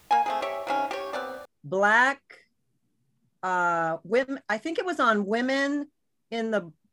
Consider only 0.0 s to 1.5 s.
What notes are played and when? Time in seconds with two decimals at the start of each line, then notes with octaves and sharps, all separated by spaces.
0.11 A#3 G#5
0.26 A3 C4 G#4
0.42 G4 C#5 E5
0.67 C3 D#3 C#4
0.91 G4 C#5
1.13 B3 C4 D5